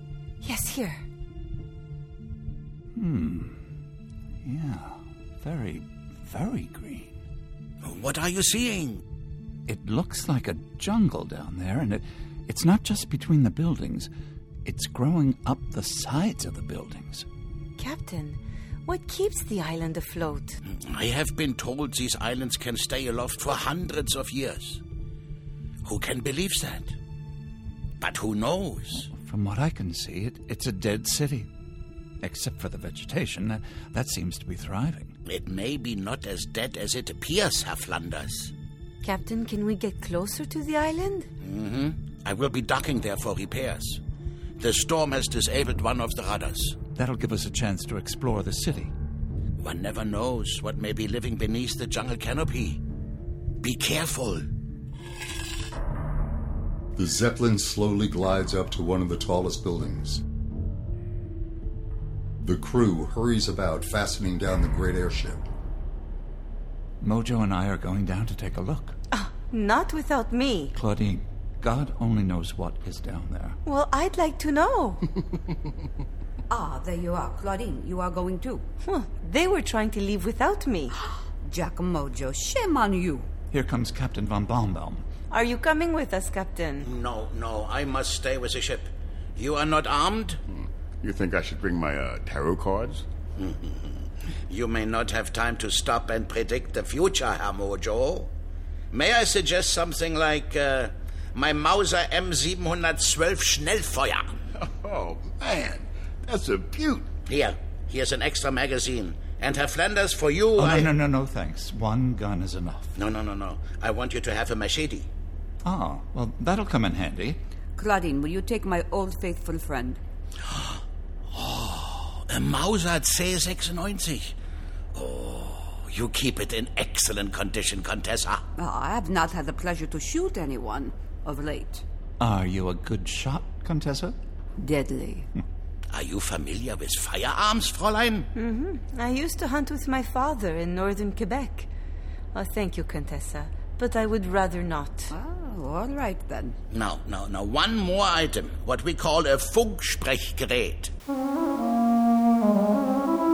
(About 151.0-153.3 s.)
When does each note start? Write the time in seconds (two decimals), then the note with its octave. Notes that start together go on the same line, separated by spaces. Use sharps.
151.08 C#4
151.14 C4
151.24 C#4
151.36 E4
151.46 C#4
151.57 A#3
152.42 G#3
152.53 G3
152.64 G#3
152.74 C#4
152.84 C4
152.96 C#4
153.06 E4
153.17 E4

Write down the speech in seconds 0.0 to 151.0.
Yes, here. Hmm. Yeah, very, very green. What are you seeing? It looks like a jungle down there, and it, it's not just between the buildings. It's growing up the sides of the buildings. Captain, what keeps the island afloat? I have been told these islands can stay aloft for hundreds of years. Who can believe that? But who knows? From what I can see, it, it's a dead city. Except for the vegetation, that, that seems to be thriving. It may be not as dead as it appears, Herr Flanders. Captain, can we get closer to the island? Mm-hmm. I will be docking there for repairs. The storm has disabled one of the rudders. That'll give us a chance to explore the city. One never knows what may be living beneath the jungle canopy. Be careful. The Zeppelin slowly glides up to one of the tallest buildings. The crew hurries about, fastening down the great airship. Mojo and I are going down to take a look. Not without me. Claudine, God only knows what is down there. Well, I'd like to know. Ah, there you are. Claudine, you are going too. Huh, they were trying to leave without me. Jack Mojo, shame on you. Here comes Captain von Baumbaum. Are you coming with us, Captain? No, no, I must stay with the ship. You are not armed? You think I should bring my uh, tarot cards? You may not have time to stop and predict the future, Hamojo. May I suggest something like uh, my Mauser M712 Schnellfeuer? Oh, man, that's a beaut. Here, here's an extra magazine. And Herr Flanders, for you, Oh, I... no, no, no, no, thanks. One gun is enough. No, no, no, no. I want you to have a machete. Ah, well, that'll come in handy. Claudine, will you take my old faithful friend? Oh, a Mauser C96. Oh, you keep it in excellent condition, Contessa. Oh, I have not had the pleasure to shoot anyone of late. Are you a good shot, Contessa? Deadly. Are you familiar with firearms, Fräulein? Mm-hmm. I used to hunt with my father in northern Quebec. Oh, thank you, Contessa, but I would rather not. Oh, all right then. Now, now, now, one more item. What we call a Funksprechgerät.